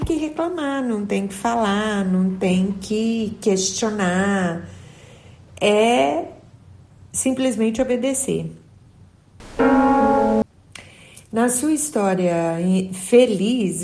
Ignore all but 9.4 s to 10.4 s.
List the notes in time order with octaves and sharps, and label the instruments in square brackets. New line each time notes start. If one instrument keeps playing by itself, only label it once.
[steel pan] C4 A#4 [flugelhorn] C#4
[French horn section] A3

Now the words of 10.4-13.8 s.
Na sua história feliz,